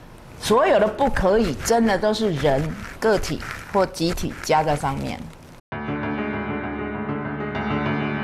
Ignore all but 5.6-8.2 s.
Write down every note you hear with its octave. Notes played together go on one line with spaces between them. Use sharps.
D2
D3
D2
G#3
D2
D3
D2
G#3
D2
D3
D2
G#3
D2
D3
D2
G#3